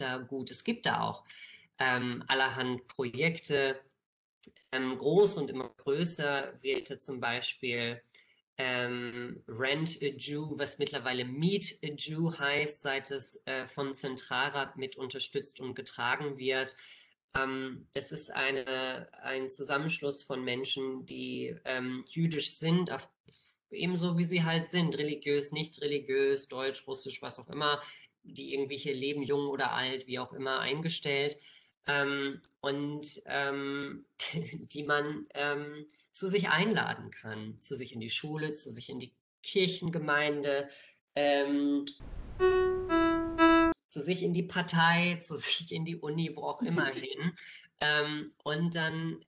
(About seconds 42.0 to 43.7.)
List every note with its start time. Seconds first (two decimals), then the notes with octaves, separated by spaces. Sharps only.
42.40 F#4
42.90 E4
43.39 E4